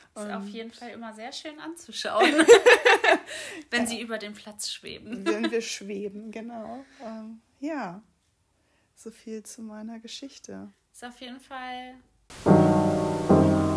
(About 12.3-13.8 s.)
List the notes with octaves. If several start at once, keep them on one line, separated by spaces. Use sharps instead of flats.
G2 D#3 F#3
F#2 D#3 G3 C4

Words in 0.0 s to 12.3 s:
Ist auf jeden Fall immer sehr schön anzuschauen, wenn sie über den Platz schweben. Wenn wir schweben, genau. Ähm, ja, so viel zu meiner Geschichte. Ist auf jeden Fall